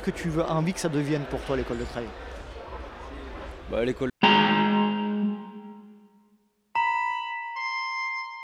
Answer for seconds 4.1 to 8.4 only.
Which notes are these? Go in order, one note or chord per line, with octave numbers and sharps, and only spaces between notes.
G#3 G5 A#5
A#5 B5
C6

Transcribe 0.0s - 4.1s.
que tu veux, envie que ça devienne pour toi l'école de trail? Bah, L'école